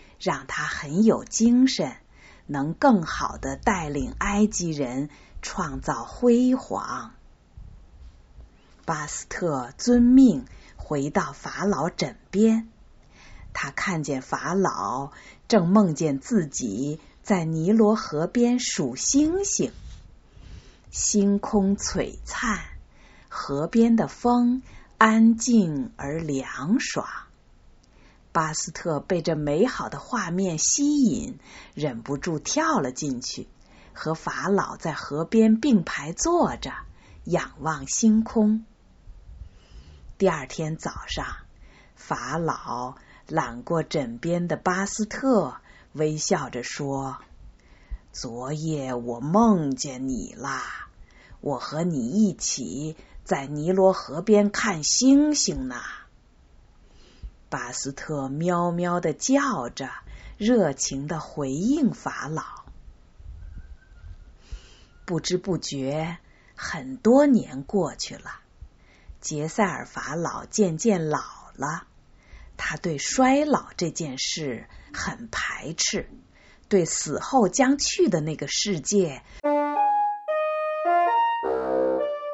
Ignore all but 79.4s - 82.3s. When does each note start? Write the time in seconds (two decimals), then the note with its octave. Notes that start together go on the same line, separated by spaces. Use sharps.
79.44 D4
79.76 G#5
80.29 D#5
80.86 F4
81.07 A#5
81.44 C2
81.99 D5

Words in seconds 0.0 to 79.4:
让他很有精神，能更好的带领埃及人创造辉煌。”巴斯特遵命。回到法老枕边，他看见法老正梦见自己在尼罗河边数星星，星空璀璨，河边的风安静而凉爽。巴斯特被这美好的画面吸引，忍不住跳了进去，和法老在河边并排坐着，仰望星空。第二天早上，法老揽过枕边的巴斯特，微笑着说：“昨夜我梦见你啦，我和你一起在尼罗河边看星星呢。”巴斯特喵喵的叫着，热情的回应法老。不知不觉，很多年过去了。杰塞尔法老渐渐老了，他对衰老这件事很排斥，对死后将去的那个世界